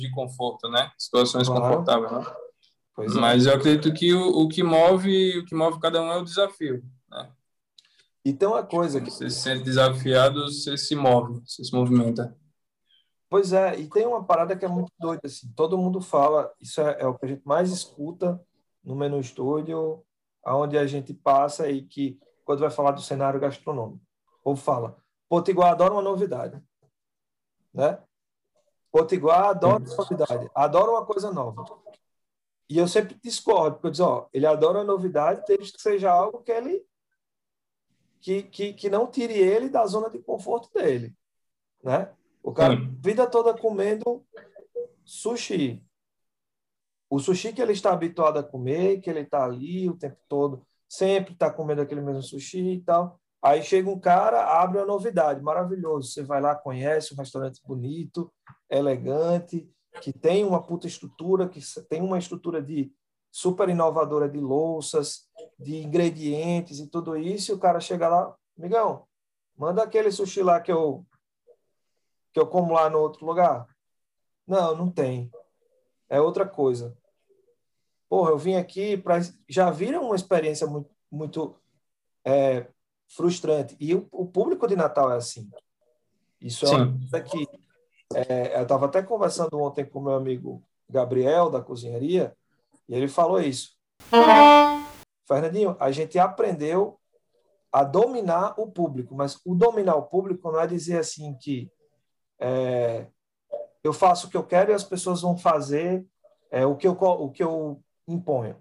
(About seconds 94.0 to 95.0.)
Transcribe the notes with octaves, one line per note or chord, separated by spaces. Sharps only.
A#3
D#4
A3
D4